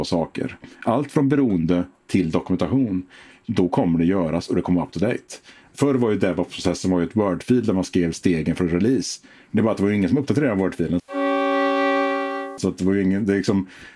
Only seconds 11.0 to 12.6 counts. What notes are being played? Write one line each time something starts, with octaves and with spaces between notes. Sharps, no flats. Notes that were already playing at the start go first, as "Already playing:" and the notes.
C#4 G4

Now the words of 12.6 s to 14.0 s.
Så det, var ingen, det, är liksom,